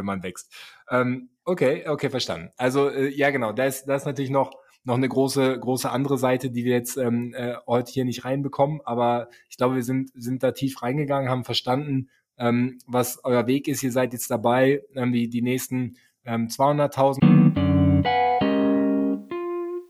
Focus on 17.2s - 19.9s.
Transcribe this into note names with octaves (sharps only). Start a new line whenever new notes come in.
D3 D#3 F#3 A#3 B3
F#2 D3 C#4 D5
B4 F5 F#5 G#5
G#3 C#4 G4 A#4 D#5
F4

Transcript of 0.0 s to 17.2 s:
wenn man wächst. Ähm, okay, okay, verstanden. Also äh, ja, genau, da ist, da ist natürlich noch noch eine große, große andere Seite, die wir jetzt ähm, äh, heute hier nicht reinbekommen. Aber ich glaube, wir sind, sind da tief reingegangen, haben verstanden, ähm, was euer Weg ist. Ihr seid jetzt dabei, irgendwie die nächsten ähm, 200.000